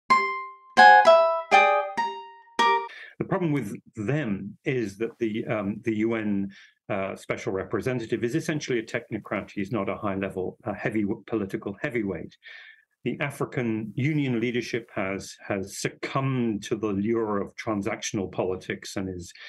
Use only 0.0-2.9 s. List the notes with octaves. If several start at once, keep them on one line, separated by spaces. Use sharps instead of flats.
C6
C5 F#5 G#5
E5 B5
G#4 D5 G5 D#6
A#5
A#4 D6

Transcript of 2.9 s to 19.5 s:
The problem with them is that the um, the UN uh, special representative is essentially a technocrat. He's not a high level, uh, heavy political heavyweight the African Union leadership has has succumbed to the lure of transactional politics and is